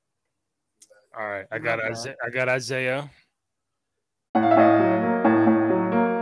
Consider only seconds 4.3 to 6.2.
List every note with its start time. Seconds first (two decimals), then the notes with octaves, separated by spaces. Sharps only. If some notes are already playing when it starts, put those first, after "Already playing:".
4.35 A2 F#5
4.43 F5
4.51 E5
4.57 A2 D#5 F5
4.79 F#3
5.02 A#3
5.24 A2
5.47 A2
5.70 F#3
5.92 A#3